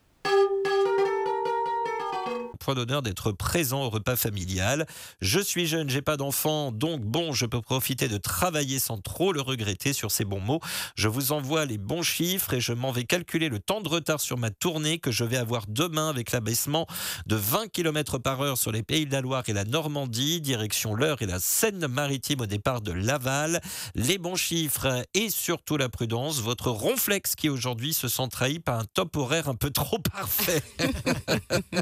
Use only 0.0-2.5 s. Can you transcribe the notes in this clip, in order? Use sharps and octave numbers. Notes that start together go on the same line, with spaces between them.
G4
G4
A#4
G4
A4
A#4
A#4
A#4
A4
G4
F#4
A#3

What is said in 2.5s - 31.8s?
point d'honneur d'être présent au repas familial. Je suis jeune, j'ai pas d'enfant, donc bon, je peux profiter de travailler sans trop le regretter sur ces bons mots. Je vous envoie les bons chiffres et je m'en vais calculer le temps de retard sur ma tournée que je vais avoir demain avec l'abaissement de 20 km par heure sur les Pays de la Loire et la Normandie, direction l'Eure et la Seine-Maritime au départ de Laval. Les bons chiffres et surtout la prudence. Votre ronflex qui aujourd'hui se sent trahi par un top horaire un peu trop parfait.